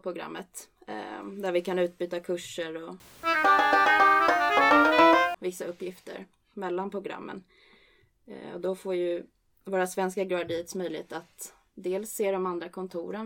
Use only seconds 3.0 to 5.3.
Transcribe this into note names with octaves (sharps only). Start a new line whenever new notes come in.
E4
D#4
D4 G4
G#4
G4
D#4 G#4
G4
E4
D#4 F4
D4
G#4
C#4 A4
D4 A#4
D#4
B4
E4
F4 C5